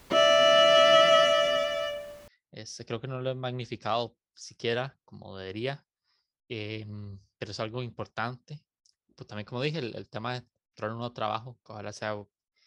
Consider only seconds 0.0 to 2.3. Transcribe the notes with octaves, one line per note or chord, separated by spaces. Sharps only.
D5 E5